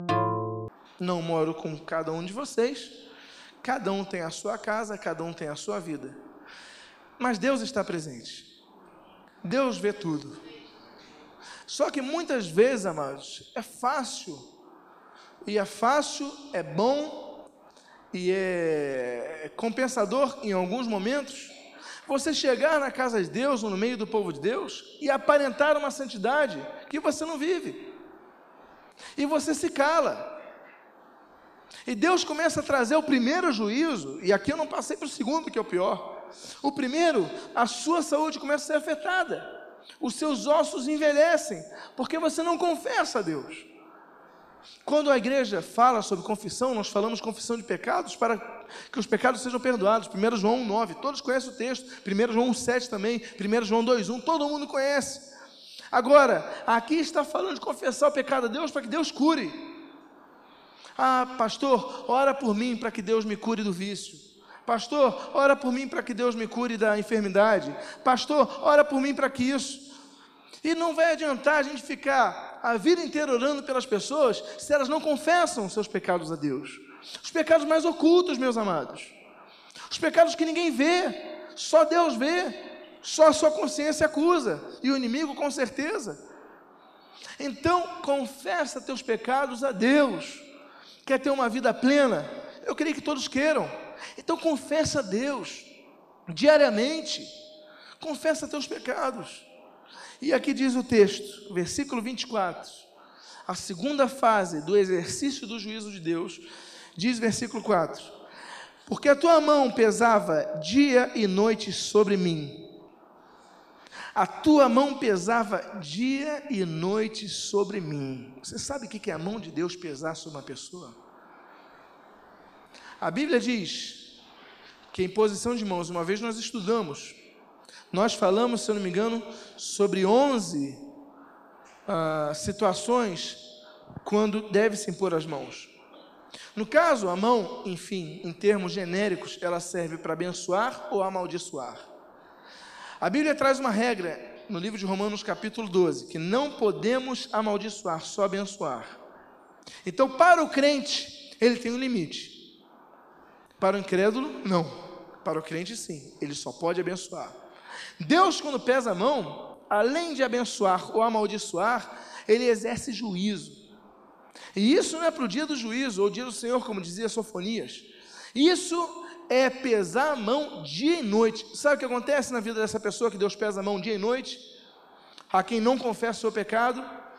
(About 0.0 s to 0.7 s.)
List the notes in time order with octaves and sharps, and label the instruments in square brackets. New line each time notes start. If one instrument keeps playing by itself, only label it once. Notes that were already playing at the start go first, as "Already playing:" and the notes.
Already playing: [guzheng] F3
A2 F4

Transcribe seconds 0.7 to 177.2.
Não moro com cada um de vocês, cada um tem a sua casa, cada um tem a sua vida. Mas Deus está presente. Deus vê tudo. Só que muitas vezes, amados, é fácil, e é fácil, é bom e é compensador em alguns momentos, você chegar na casa de Deus ou no meio do povo de Deus e aparentar uma santidade que você não vive. E você se cala. E Deus começa a trazer o primeiro juízo, e aqui eu não passei para o segundo, que é o pior. O primeiro, a sua saúde começa a ser afetada. Os seus ossos envelhecem, porque você não confessa a Deus. Quando a igreja fala sobre confissão, nós falamos confissão de pecados para que os pecados sejam perdoados. 1 João 9, todos conhecem o texto. 1 João 7 também. 1 João 2,1, todo mundo conhece. Agora, aqui está falando de confessar o pecado a Deus para que Deus cure. Ah, pastor, ora por mim para que Deus me cure do vício. Pastor, ora por mim para que Deus me cure da enfermidade. Pastor, ora por mim para que isso. E não vai adiantar a gente ficar a vida inteira orando pelas pessoas se elas não confessam seus pecados a Deus. Os pecados mais ocultos, meus amados. Os pecados que ninguém vê, só Deus vê, só a sua consciência acusa, e o inimigo com certeza. Então, confessa teus pecados a Deus. Quer ter uma vida plena? Eu creio que todos queiram. Então, confessa a Deus diariamente. Confessa teus pecados. E aqui diz o texto, versículo 24, a segunda fase do exercício do juízo de Deus, diz versículo 4: Porque a tua mão pesava dia e noite sobre mim. A tua mão pesava dia e noite sobre mim. Você sabe o que é a mão de Deus pesar sobre uma pessoa? A Bíblia diz que em posição de mãos, uma vez nós estudamos, nós falamos, se eu não me engano, sobre 11 uh, ah, situações quando deve-se impor as mãos. No caso, a mão, enfim, em termos genéricos, ela serve para abençoar ou amaldiçoar. A Bíblia traz uma regra no livro de Romanos, capítulo 12, que não podemos amaldiçoar, só abençoar. Então, para o crente, ele tem um limite. Para o incrédulo, não. Para o crente, sim, ele só pode abençoar. Deus, quando pesa a mão, além de abençoar ou amaldiçoar, ele exerce juízo. E isso não é para o dia do juízo, ou dia do Senhor, como dizia Sofonias. Isso é pesar a mão dia e noite. Sabe o que acontece na vida dessa pessoa que Deus pesa a mão dia e noite? A quem não confessa o seu pecado,